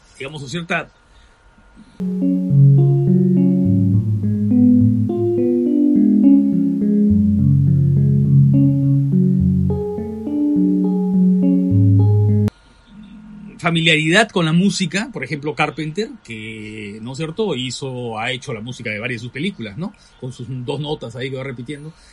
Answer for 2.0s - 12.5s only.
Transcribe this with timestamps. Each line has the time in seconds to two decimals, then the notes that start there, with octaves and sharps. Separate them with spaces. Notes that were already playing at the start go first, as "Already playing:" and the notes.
Already playing: F#3 G#4
2.22 C#4
2.50 C#3
2.78 F4
3.07 F#3
3.37 C#4
3.65 G#2
3.94 A2
4.23 G#3
4.51 B3
4.81 A2
5.09 F4
5.38 B3
5.66 D4
5.96 G#3
6.24 C#4
6.53 F3
6.81 G#3
7.10 F#2
7.39 C#3
7.67 F3
7.97 G#3
8.25 C#3
8.54 C#4
8.83 C#3
9.12 F#3
9.40 F2
9.70 G#4
9.98 A3
10.27 D4
10.56 F#3
10.84 G#4
11.14 F#3
11.43 C#4
11.71 G#2
11.99 G#4
12.29 G#3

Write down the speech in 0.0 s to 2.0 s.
digamos, cierta